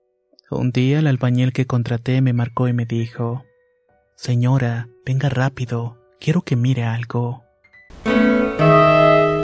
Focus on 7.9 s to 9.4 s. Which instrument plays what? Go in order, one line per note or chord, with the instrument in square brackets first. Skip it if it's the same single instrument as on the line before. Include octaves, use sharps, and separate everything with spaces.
[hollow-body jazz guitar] A3 B3 C#4
[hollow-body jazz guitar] D#3 [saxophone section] G#4 D#5 E5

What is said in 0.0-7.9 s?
Un día el albañil que contraté me marcó y me dijo, Señora, venga rápido, quiero que mire algo.